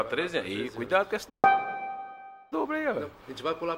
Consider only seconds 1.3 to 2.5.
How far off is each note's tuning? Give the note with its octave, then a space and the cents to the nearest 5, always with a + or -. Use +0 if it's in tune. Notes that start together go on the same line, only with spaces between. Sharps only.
G5 -10 D#6 +0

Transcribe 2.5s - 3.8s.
dobro aí, ó. a gente vai pular